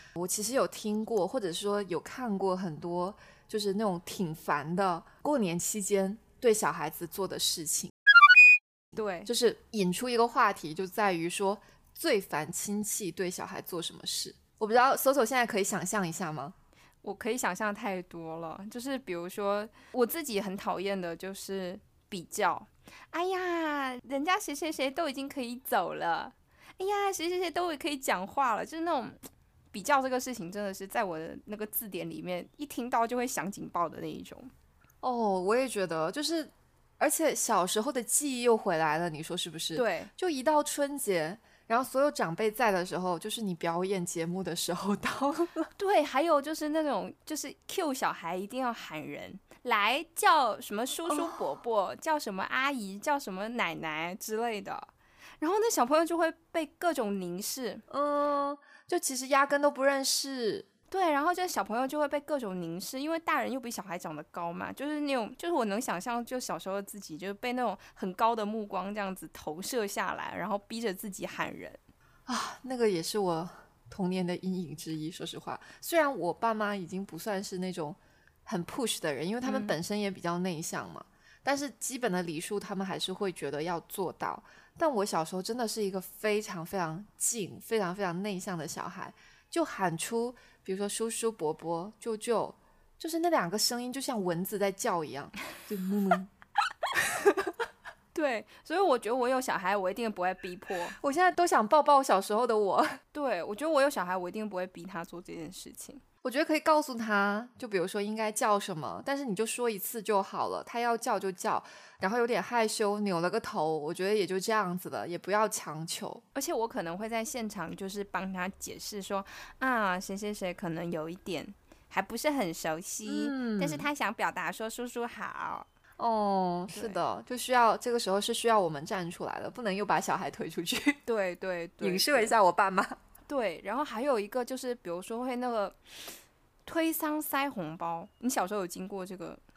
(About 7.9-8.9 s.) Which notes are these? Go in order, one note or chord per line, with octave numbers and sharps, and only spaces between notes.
G#6
F6
D6
F#6
D#7